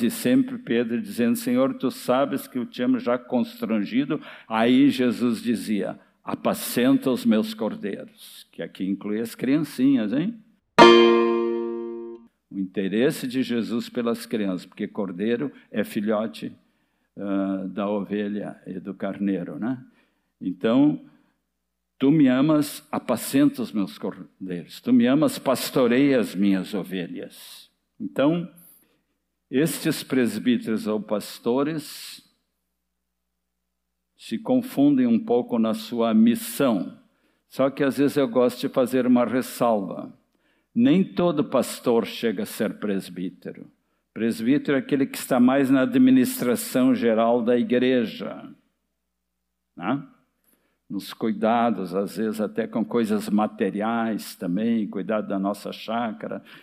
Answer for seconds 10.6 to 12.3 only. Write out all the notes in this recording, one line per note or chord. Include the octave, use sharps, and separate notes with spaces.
A#3 F4